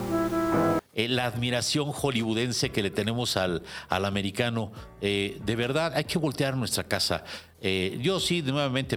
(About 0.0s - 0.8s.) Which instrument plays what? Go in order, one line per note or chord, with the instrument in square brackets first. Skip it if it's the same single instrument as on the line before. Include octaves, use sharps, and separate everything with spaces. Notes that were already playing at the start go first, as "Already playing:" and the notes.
Already playing: [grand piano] A#2 G3 C4
[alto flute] E4
E4
[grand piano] A1 G#2 D#3 G#3 B3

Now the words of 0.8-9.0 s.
eh, la admiración hollywoodense que le tenemos al, al americano. Eh, de verdad, hay que voltear nuestra casa. Eh, yo sí, nuevamente